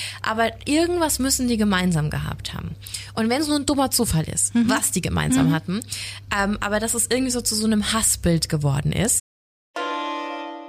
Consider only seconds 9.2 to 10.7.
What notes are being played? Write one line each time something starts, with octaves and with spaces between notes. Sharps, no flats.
D4 E4 F4 B4 C#5 D#5